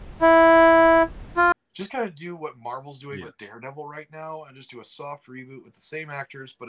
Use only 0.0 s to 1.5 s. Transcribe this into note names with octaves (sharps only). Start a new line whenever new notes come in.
E4
F4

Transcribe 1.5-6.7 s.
just kind of do what Marvel's doing Yeah. with Daredevil right now, and just do a soft reboot with the same actors, but